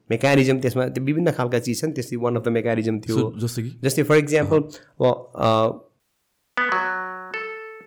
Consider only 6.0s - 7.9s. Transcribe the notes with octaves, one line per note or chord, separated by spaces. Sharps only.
B3
F#3
A4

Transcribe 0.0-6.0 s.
मेकानिजम त्यसमा त्यो विभिन्न खालका चिज छन् त्यस्तै वान अफ द मेकानिजम थियो। जस्तै कि? जस्तै फर इक्जाम्पल अब